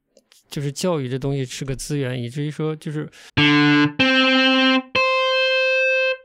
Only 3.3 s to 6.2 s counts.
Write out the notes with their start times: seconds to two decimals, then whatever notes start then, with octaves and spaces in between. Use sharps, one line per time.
3.38 D3
4.00 C4
4.96 C5